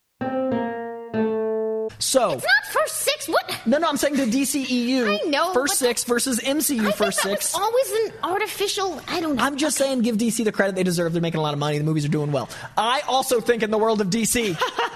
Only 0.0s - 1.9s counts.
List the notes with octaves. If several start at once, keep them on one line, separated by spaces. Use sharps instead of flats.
C4
A#3
A3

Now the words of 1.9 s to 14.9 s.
So. It's not first six. What? No, no, I'm saying the DCEU I know, first six versus MCU I first six. always an artificial. I don't know. I'm just saying, give DC the credit they deserve. They're making a lot of money. The movies are doing well. I also think in the world of DC,